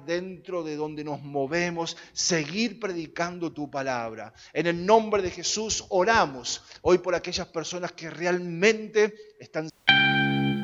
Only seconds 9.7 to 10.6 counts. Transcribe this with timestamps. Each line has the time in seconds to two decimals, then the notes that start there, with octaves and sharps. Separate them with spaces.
9.89 C#2 G5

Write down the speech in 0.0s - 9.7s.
dentro de donde nos movemos, seguir predicando tu palabra. En el nombre de Jesús oramos hoy por aquellas personas que realmente están